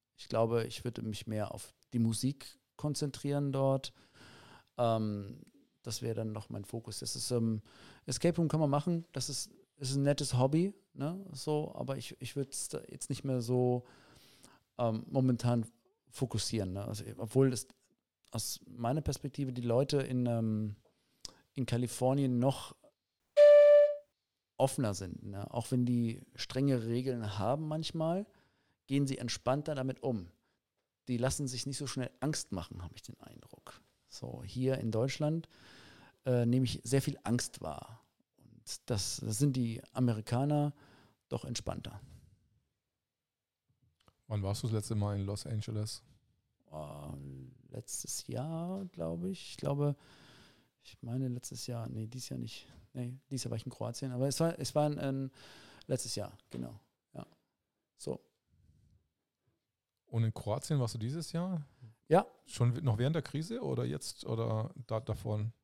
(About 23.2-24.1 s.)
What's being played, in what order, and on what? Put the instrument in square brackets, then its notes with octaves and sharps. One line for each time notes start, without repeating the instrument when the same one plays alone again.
[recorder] D5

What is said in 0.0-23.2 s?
ich glaube, ich würde mich mehr auf die Musik konzentrieren dort. Ähm, das wäre dann noch mein Fokus. Das ist, ähm, Escape Room kann man machen, das ist, ist ein nettes Hobby, ne? So, aber ich, ich würde es jetzt nicht mehr so ähm, momentan fokussieren. Ne? Also, obwohl das aus meiner Perspektive die Leute in, ähm, in Kalifornien noch